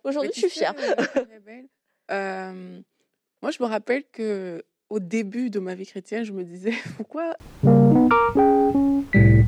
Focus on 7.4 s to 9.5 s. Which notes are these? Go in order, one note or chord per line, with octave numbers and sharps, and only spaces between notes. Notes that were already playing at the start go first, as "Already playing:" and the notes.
C#3 G3 A#3
B3 D#4
A#4 A#5 D6 F6
C#4 G#4 G5
C#4
C2 A2 G3 B6